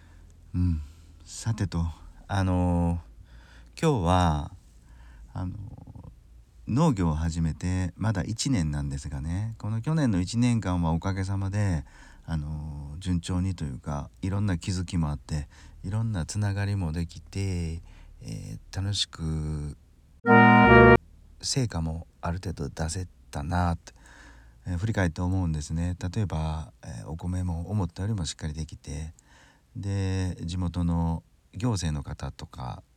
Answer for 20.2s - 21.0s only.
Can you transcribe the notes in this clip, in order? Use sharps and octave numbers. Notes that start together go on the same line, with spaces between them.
A#2 G#3 B3 A#4
C#2 B2 A#3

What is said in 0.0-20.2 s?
うん、さてと、あのー、今日は、あのー 農業を始めてまだ1年なんですがねこの去年の1年間はおかげさまで あの順調にというかいろんな気づきもあっていろんなつながりもできて、えー、楽しく